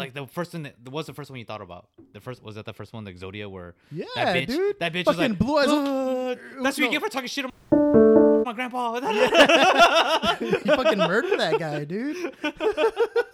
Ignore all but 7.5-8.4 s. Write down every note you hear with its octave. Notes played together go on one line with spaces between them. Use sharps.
D4
A3
D4